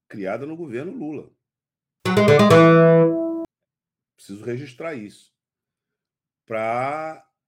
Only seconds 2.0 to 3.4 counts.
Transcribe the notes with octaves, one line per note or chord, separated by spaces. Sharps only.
F#3
G#3
D3
G#3
E3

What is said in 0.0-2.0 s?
Criada no governo Lula.